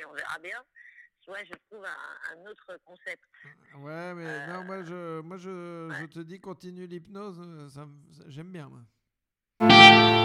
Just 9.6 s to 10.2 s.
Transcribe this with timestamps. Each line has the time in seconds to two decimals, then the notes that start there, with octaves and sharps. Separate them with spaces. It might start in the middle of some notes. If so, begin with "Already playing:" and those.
Already playing: A2 A3 F4
9.70 G4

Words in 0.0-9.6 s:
et on verra bien, soit je trouve un, un autre concept. Ouais, mais Euh, non, moi je, moi je, je te dis continue l'hypnose, euh, ça, me- ça- j'aime bien moi.